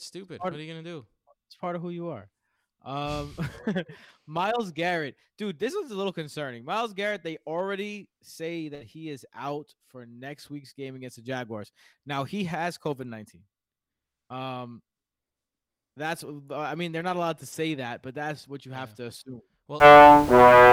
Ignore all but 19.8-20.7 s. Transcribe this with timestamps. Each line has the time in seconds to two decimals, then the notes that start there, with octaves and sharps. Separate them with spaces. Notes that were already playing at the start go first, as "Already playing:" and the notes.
Already playing: D3
20.29 B2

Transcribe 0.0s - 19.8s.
stupid. What are you going to do? It's part of who you are. Um, Myles Garrett, dude, this was a little concerning. Myles Garrett, they already say that he is out for next week's game against the Jaguars. Now he has COVID nineteen. Um, that's I mean they're not allowed to say that, but that's what you have Yeah. to assume. Well,